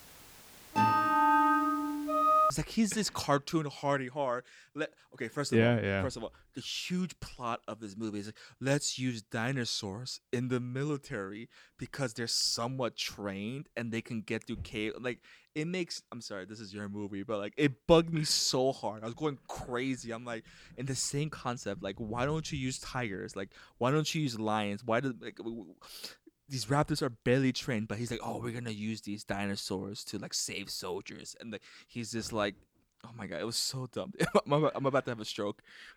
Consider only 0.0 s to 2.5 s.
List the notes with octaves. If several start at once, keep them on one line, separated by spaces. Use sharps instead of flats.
D4 D#4 A5
D#5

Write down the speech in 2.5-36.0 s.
it's like he's this cartoon hardy hard. Let okay, first of Yeah, all, yeah. first of all, the huge plot of this movie is like, let's use dinosaurs in the military because they're somewhat trained and they can get through cave. Like it makes. I'm sorry, this is your movie, but like it bugged me so hard. I was going crazy. I'm like, in the same concept, like why don't you use tigers? Like why don't you use lions? Why do like these raptors are barely trained? But he's like, oh, we're gonna use these dinosaurs to like save soldiers, and like he's just like, oh my god, it was so dumb. I'm, about, to have a stroke.